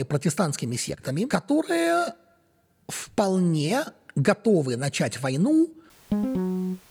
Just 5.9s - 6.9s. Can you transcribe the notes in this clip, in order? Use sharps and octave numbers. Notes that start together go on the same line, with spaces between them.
G#3
C4
F#3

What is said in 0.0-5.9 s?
протестантскими сектами, которые вполне готовы начать войну